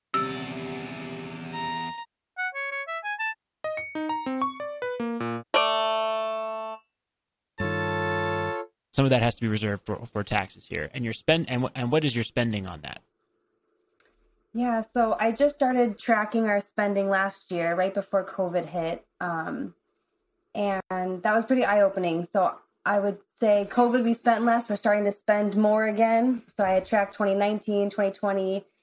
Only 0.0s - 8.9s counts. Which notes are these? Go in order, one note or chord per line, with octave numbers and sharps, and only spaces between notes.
D#1 E2 C3 D5 E6
A#5
F#5
C#5
C#5
E5
G#5
A5
D#5
C#7
D#4
A#5
C4
C#6
D5
B4
A#3
A#2
A3 D5
G2 D#3 F4 A4 C#5 A5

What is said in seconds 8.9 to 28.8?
Some of that has to be reserved for, for taxes here, and your spend and and what is your spending on that? Yeah, so I just started tracking our spending last year, right before COVID hit. Um, and that was pretty eye opening. So I would say COVID, we spent less. We're starting to spend more again. So I had tracked 2019, 2020.